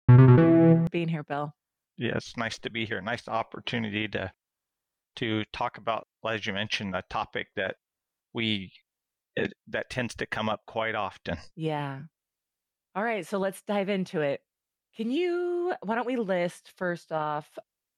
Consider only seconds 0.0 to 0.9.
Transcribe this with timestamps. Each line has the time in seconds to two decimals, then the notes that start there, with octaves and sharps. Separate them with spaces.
0.09 B2
0.18 C3
0.28 B2
0.38 E3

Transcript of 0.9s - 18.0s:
being here, Bill yeah, it's nice to be here. Nice opportunity to to talk about, as you mentioned, a topic that we it, that tends to come up quite often. Yeah. All right, so let's dive into it. Can you? Why don't we list first off